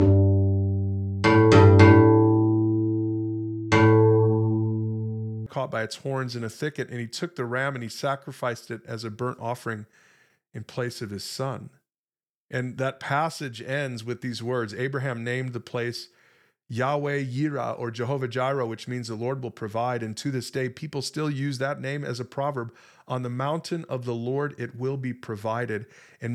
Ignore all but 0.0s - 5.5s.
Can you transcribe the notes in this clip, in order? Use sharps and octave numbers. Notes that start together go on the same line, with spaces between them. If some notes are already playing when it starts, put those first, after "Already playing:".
Already playing: G2
A2
G2
A2
A2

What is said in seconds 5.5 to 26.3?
caught by its horns in a thicket, and he took the ram and he sacrificed it as a burnt offering in place of his son. And that passage ends with these words Abraham named the place Yahweh Yireh or Jehovah Jireh, which means the Lord will provide. And to this day, people still use that name as a proverb. On the mountain of the Lord, it will be provided. And